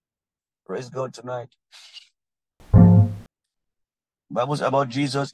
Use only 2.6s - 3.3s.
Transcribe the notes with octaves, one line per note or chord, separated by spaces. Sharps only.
G#2 F3 A#3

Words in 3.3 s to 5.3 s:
Bible's about Jesus.